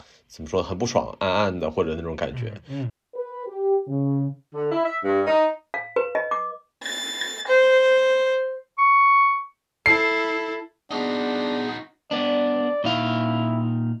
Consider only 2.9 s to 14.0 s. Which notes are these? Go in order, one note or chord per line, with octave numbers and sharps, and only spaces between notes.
B4
G4
C#3
D3
E4
E5
G2
D#4
F5
B4
D#5
D6
A6
C5
C#6
E4 A4 C7
B3 D4 D#4 F#4 G#4
B3 D4 D5
A#2 D#4 E4 F5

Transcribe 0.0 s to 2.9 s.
怎么说很不爽，暗暗的或者那种感觉。嗯。